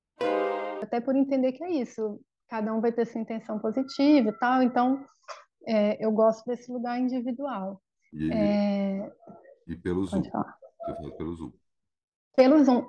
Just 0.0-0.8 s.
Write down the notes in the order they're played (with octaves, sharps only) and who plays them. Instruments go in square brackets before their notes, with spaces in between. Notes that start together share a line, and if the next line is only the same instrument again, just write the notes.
[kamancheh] G#3 C5 [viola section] D#4 G4 [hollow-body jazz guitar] B4 [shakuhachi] F5